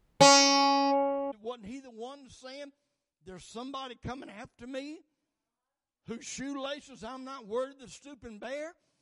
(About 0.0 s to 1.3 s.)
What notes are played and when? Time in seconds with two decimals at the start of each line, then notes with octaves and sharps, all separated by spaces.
0.21 C#4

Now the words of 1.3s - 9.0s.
Wasn't he the one saying, There's somebody coming after me whose shoelaces I'm not worthy to stoop and bear?